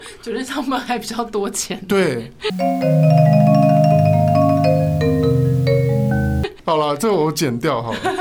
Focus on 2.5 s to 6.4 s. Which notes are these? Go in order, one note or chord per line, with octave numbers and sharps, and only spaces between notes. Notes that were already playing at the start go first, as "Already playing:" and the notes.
Already playing: F#3
C4 C#5 F5
D#3 C5 D#5
C3 D#5
F5
D#5
G#3 F5
D#5
F5
C#4 D#5
F5
D#5
D#3 F5
D#5
F5
G#2 D#5
F5
D#5
A#3 F5
D#5
F5
C#4 D#5
F5
D#5
D#3 F5
C5 D#5
F2
C4 A#4
C3 A#4
F3
C3 A#4 C#5
G#3
D#2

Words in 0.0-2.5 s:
酒店上班还比较多钱。对，